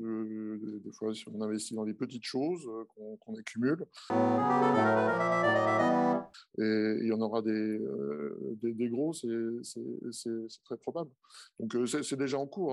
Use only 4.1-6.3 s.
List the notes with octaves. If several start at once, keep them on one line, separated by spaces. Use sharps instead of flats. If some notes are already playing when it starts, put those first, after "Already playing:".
Already playing: A2 F#3 B3
C#3 F#3 B3 G#4
G4
A4
A2 F#3 A3 A4
A#4
B4
A#2 F3 A#3 A#4
E5
E5
A2 F#3 A#3 D5
D#5
E5
E3 G3 B3 D#5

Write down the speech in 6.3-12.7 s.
et il y en aura des, euh, des, gros, c'est très probable. Donc, c'est déjà en cours.